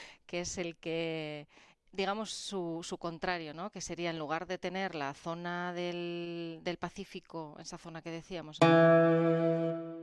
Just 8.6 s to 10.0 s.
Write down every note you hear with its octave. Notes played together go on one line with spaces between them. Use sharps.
E3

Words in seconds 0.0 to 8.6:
que es el que digamos, su, su contrario, ¿no? que sería en lugar de tener la zona del, del, Pacífico, esa zona que decíamos,